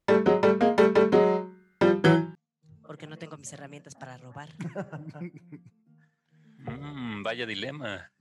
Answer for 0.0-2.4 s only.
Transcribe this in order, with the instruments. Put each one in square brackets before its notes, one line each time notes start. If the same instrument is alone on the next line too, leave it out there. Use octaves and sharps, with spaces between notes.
[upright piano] G3 A3
F#3 G#3
G3 A3
G#3 A#3
G3 A3
G3 A3
F#3 G#3
F3 G3
E3 F#3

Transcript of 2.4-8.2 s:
Porque no tengo mis herramientas para robar. Mm, vaya dilema.